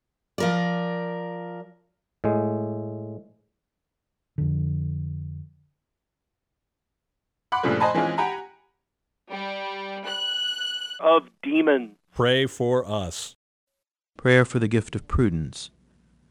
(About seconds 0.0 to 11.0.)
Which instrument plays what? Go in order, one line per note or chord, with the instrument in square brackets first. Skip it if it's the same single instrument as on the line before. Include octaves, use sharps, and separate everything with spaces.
[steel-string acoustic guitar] F3 A#4 D5
[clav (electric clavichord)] A2 G#3
[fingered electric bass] F2 D3
[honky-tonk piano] F#5 B5 C6 D6 F#6
G2 A#2 C#3 F3 G3 A3
C5 D#5 G#5 A5 B5 C6
E3 G#3 C4 C#4 F4 G#4
G4 F#5 G#5 A#5 B5
[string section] G3
F#6